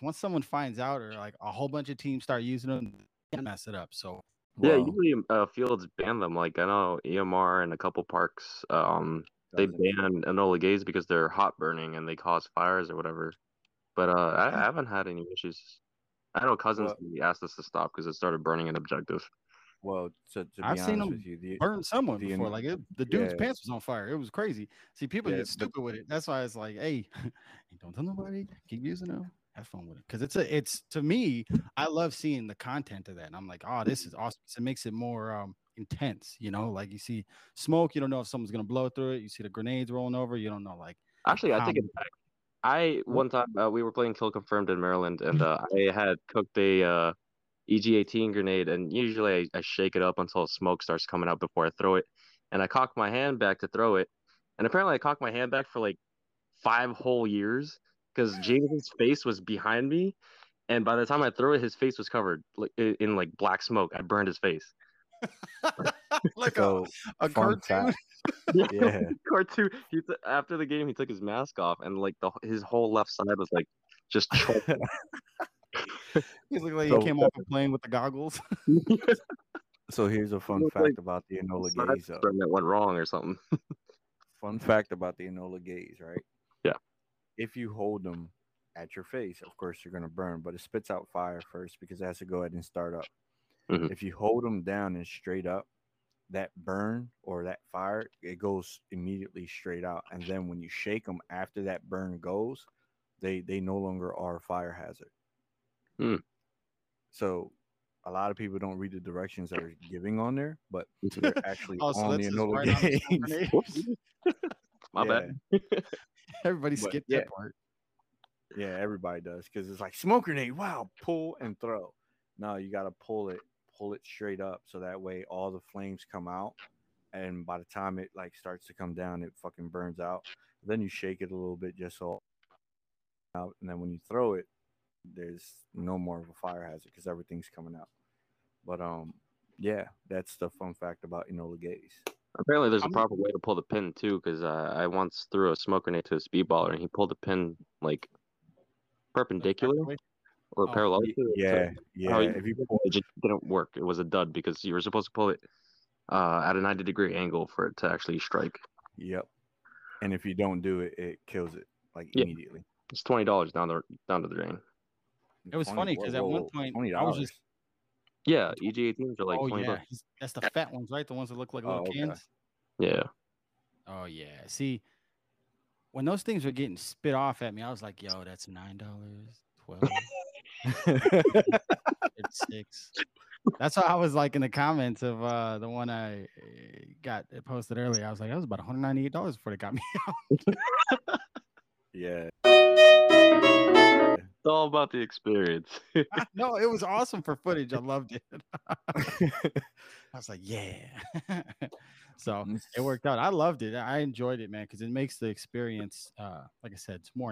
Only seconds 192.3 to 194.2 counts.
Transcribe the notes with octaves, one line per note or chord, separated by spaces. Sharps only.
F#4 D#5
D#5
E4 D#5
D#4
E4 C#5
F#4
E4 A4
C#4
D#4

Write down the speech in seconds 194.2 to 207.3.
It's all about the experience. no, it was awesome for footage. I loved it. I was like, yeah. so it worked out. I loved it. I enjoyed it, man, because it makes the experience, uh, like I said, it's more